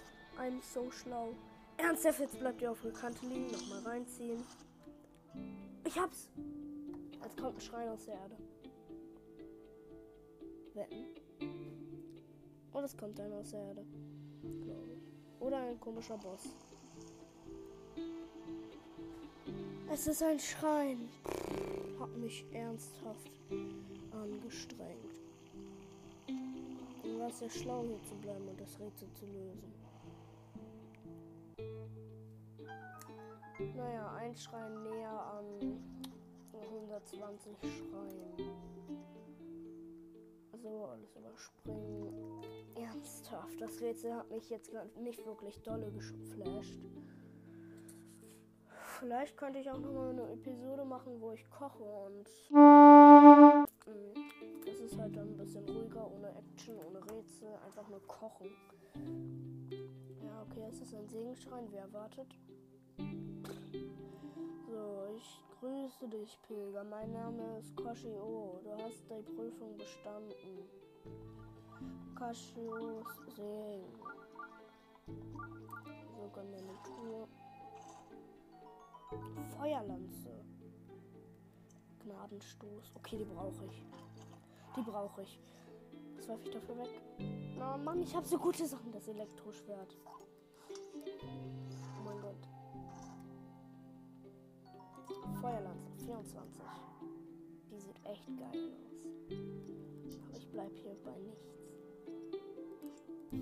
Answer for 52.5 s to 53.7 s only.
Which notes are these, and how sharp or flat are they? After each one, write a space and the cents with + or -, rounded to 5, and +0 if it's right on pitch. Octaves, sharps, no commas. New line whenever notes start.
D4 -15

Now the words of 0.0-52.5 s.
I'm so schlau. Ernsthaft, jetzt bleibt ihr auf der Kante liegen. Nochmal reinziehen. Ich hab's. Jetzt kommt ein Schrein aus der Erde. Wetten. Und es kommt einer aus der Erde. Glaube ich. Oder ein komischer Boss. Es ist ein Schrein. Hat mich ernsthaft angestrengt. Und war ja schlau, hier zu bleiben und das Rätsel zu lösen. Naja, ein Schrein näher an 120 Schreien. So, alles überspringen. Ernsthaft, das Rätsel hat mich jetzt nicht wirklich dolle geflasht. Vielleicht könnte ich auch noch mal eine Episode machen, wo ich koche und